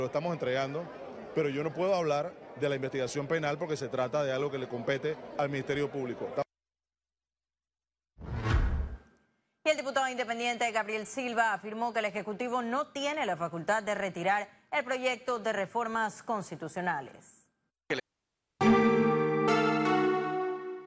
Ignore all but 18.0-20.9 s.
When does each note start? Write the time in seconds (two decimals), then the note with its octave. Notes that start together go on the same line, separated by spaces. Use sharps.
18.61 D#3 A3 A#3 G4 D6
19.48 A4 F5 E6
19.85 F#4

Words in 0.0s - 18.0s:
lo estamos entregando, pero yo no puedo hablar de la investigación penal porque se trata de algo que le compete al Ministerio Público. Diputado independiente Gabriel Silva afirmó que el Ejecutivo no tiene la facultad de retirar el proyecto de reformas constitucionales. El